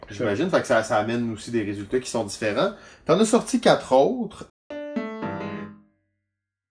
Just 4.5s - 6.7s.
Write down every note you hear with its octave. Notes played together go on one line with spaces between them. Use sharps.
D4
A3
G#1 G2 E3 G3
G#3